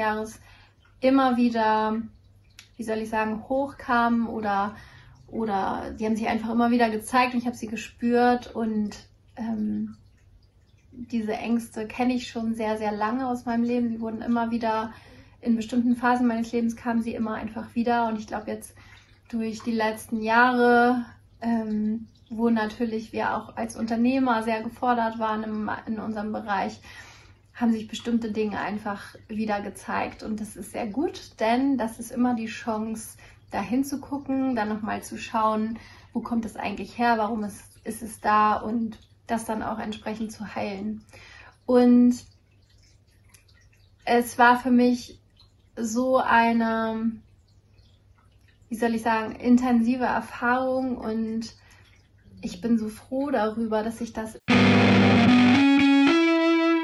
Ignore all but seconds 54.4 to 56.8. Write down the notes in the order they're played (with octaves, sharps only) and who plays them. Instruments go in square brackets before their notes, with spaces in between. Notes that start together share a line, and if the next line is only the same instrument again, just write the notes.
[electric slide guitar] G#2 G3 A#3 B3
A#3
B3
C#4
C#4
E4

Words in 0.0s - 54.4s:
Jahres immer wieder, wie soll ich sagen, hochkamen oder, oder die haben sich einfach immer wieder gezeigt und ich habe sie gespürt und ähm, diese Ängste kenne ich schon sehr, sehr lange aus meinem Leben. Sie wurden immer wieder, in bestimmten Phasen meines Lebens kamen sie immer einfach wieder und ich glaube jetzt durch die letzten Jahre ähm, wo natürlich wir auch als Unternehmer sehr gefordert waren im, in unserem Bereich, haben sich bestimmte Dinge einfach wieder gezeigt. Und das ist sehr gut, denn das ist immer die Chance, da hinzugucken, dann nochmal zu schauen, wo kommt es eigentlich her, warum ist, ist es da und das dann auch entsprechend zu heilen. Und es war für mich so eine, wie soll ich sagen, intensive Erfahrung und ich bin so froh darüber, dass ich das